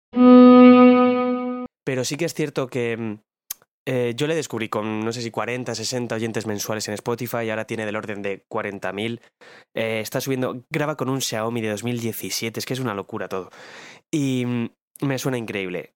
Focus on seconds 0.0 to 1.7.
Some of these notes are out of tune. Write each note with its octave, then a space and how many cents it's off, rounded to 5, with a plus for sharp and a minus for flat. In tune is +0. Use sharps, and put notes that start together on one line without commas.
B3 +15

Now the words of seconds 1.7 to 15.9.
Pero sí que es cierto que. mm, eh, yo le descubrí con no sé si 40, 60 oyentes mensuales en Spotify ahora tiene del orden de 40.000. Eh, está subiendo, graba con un Xiaomi de 2017, es que es una locura todo. Y mm, me suena increíble.